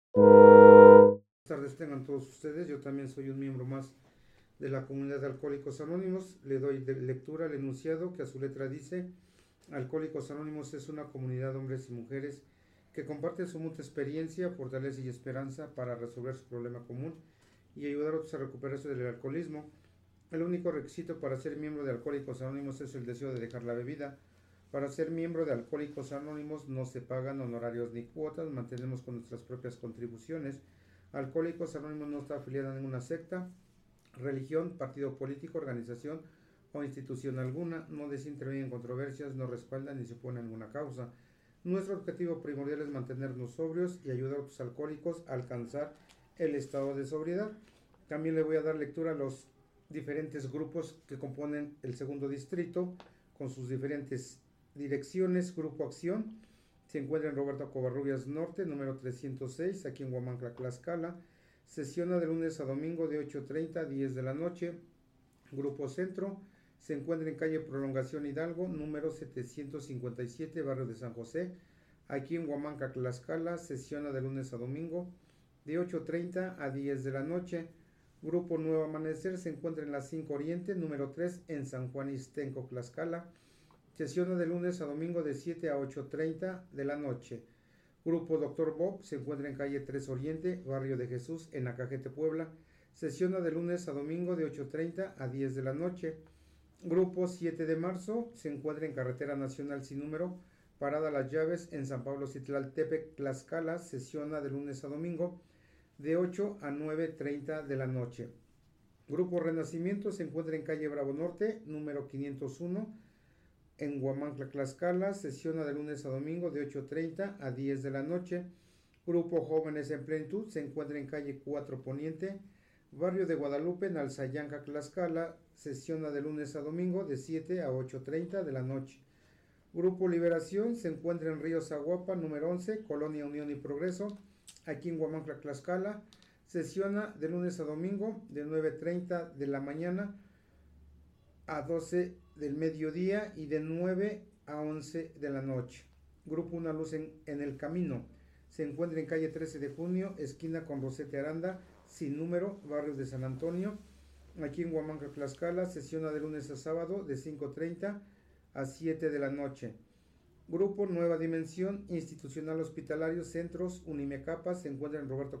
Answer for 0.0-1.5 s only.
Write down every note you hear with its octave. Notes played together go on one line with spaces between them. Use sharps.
G#2 A#4 B4